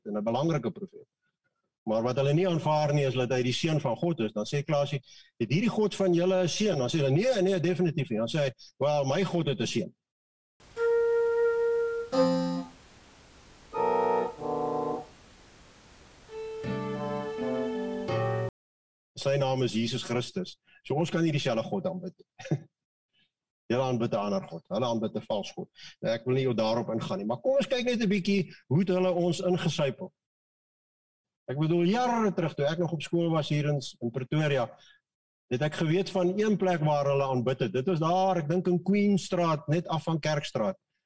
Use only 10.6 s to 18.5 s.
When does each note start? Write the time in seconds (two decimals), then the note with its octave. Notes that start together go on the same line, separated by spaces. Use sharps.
10.76 A#4
12.13 F3 C4
13.74 B2 E3 F#3 A4 A#4 D#6
14.37 B2 D3 D#3
16.29 A4
16.64 C3 G3 A3 D4
16.93 D3
17.38 C3 B3
17.73 G3
18.08 A#2 F#3 F#4 G4 D#5